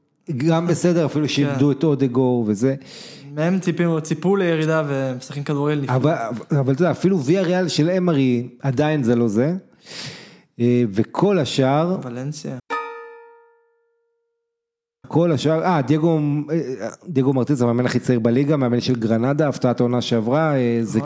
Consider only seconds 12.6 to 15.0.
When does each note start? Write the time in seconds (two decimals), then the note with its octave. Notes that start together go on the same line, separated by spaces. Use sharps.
12.70 A#4 A5 D#6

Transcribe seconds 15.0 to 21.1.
כל השאר, אה, דייגו, אה, דייגו מרטיז, המאמן הכי צעיר בליגה, מאמן של גרנדה, הפתעת העונה שעברה, אה, זה